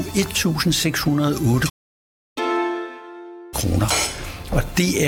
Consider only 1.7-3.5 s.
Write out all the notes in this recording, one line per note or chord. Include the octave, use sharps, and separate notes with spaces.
F4 A4 C5 E5